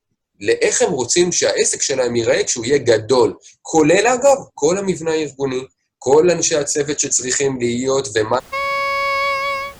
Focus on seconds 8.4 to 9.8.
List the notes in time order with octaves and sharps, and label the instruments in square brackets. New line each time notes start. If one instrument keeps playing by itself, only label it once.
[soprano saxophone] C#5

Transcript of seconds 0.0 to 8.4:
לאיך הם רוצים שהעסק שלהם ייראה כשהוא יהיה גדול. כולל, אגב, כל המבנה הארגוני, כל אנשי הצוות שצריכים להיות, ומה